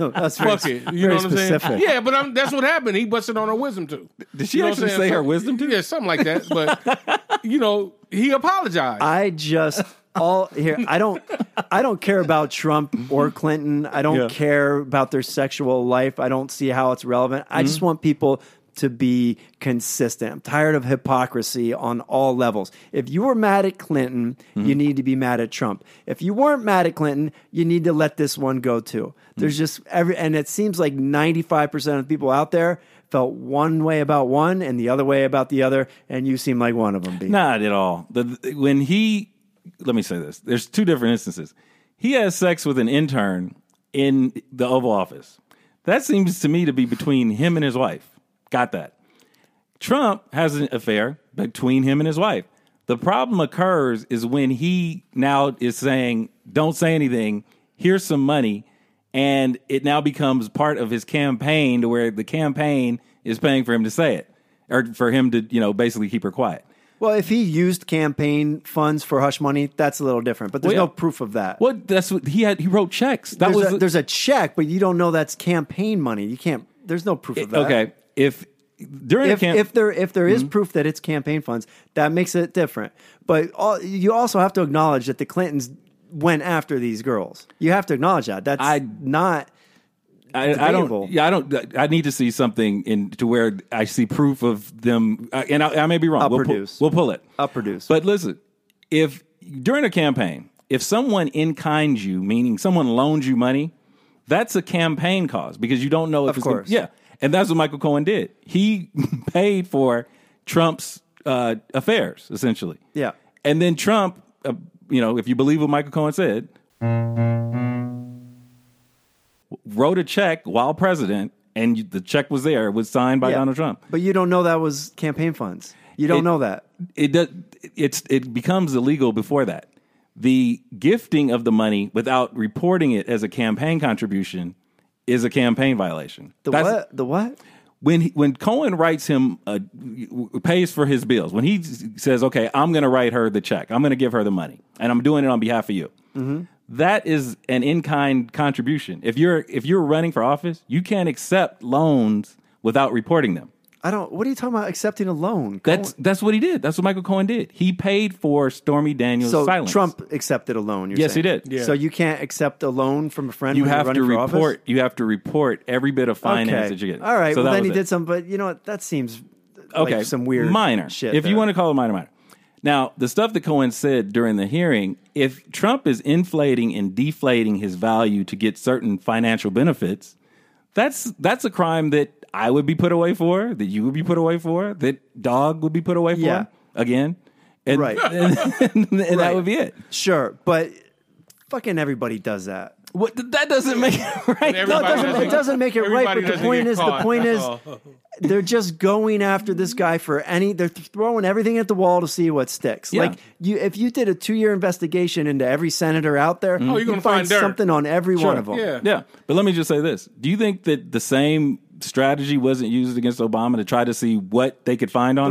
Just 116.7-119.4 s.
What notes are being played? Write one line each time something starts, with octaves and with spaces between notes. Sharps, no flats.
A#2
A#2
B2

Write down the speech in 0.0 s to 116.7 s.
that's very Fuck it. You very know what I'm specific. saying? Yeah, but I'm, that's what happened. He busted on her wisdom too. Did she You know what I'm actually saying? say her So- wisdom too? Yeah, something like that. But you know, he apologized. I just all here. I don't. I don't care about Trump or Clinton. I don't Yeah. care about their sexual life. I don't see how it's relevant. I Mm-hmm. just want people to be consistent. I'm tired of hypocrisy on all levels. If you were mad at Clinton, Mm-hmm. you need to be mad at Trump. If you weren't mad at Clinton, you need to let this one go too. There's Mm. just every, and it seems like 95% of people out there felt one way about one and the other way about the other, and you seem like one of them. B. Not at all. The, when he, let me say this. There's two different instances. He has sex with an intern in the Oval Office. That seems to me to be between him and his wife. Got that. Trump has an affair between him and his wife. The problem occurs is when he now is saying, don't say anything, here's some money, and it now becomes part of his campaign to where the campaign is paying for him to say it or for him to, you know, basically keep her quiet. Well, if he used campaign funds for hush money, that's a little different. But there's Well, yeah. no proof of that. Well, that's what he had. He wrote checks. That there's, was a, there's a check, but you don't know that's campaign money. You can't. There's no proof of that. okay. If during If, camp, if there if there Mm-hmm. is proof that it's campaign funds, that makes it different. But all, you also have to acknowledge that the Clintons went after these girls. You have to acknowledge that. That's I- not. I, I don't. Yeah, I don't. I need to see something in to where I see proof of them. uh, And I, I may be wrong. I'll we'll, pull, produce. we'll pull it. I'll produce. But listen, if during a campaign, if someone in kind you, meaning someone loans you money, that's a campaign cause because you don't know if Of it's gonna- course. yeah, and that's what Michael Cohen did. He paid for Trump's uh, affairs essentially. Yeah. and then Trump, uh, you know, if you believe what Michael Cohen said,